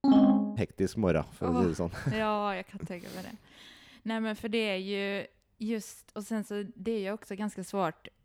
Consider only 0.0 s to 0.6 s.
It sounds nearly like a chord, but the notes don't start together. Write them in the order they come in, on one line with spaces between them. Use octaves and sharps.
C#4 C4 G#3